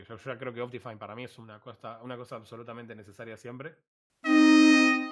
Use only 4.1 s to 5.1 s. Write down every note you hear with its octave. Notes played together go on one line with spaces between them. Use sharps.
C4 D#4 D#5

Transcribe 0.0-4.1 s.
yo, yo ya creo que Optifine para mí es una cosa, una cosa absolutamente necesaria siempre.